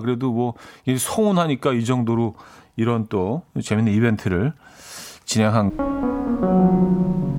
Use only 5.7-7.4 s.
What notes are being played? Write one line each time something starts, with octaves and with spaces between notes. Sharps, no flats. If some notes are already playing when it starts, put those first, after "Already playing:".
Already playing: D#4
C#4
B3
A#3
F#3
F3
D#3
C#3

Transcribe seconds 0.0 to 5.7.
그래도 뭐, 소원하니까 이 정도로 이런 또 재밌는 이벤트를 진행한